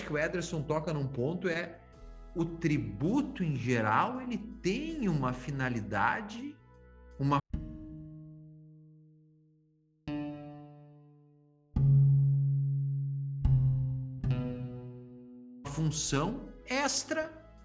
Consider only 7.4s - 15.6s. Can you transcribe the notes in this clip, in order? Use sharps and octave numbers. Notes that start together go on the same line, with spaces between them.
D#3
D3
C#3
C3
C3
B2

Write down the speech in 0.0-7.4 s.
que o Ederson toca num ponto é o tributo em geral ele tem uma finalidade, uma